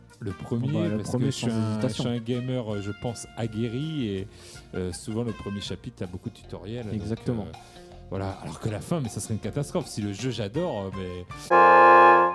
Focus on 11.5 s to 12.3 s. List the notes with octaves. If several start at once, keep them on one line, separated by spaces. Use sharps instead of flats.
F2 F3 A#4 C5 D5 G#5